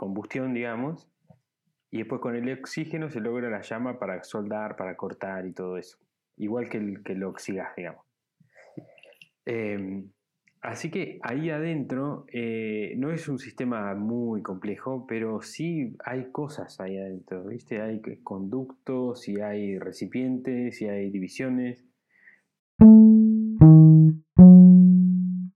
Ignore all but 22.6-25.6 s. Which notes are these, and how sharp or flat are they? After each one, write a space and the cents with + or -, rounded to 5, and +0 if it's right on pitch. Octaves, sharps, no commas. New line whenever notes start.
A3 -5
D#3 +25
F#3 -30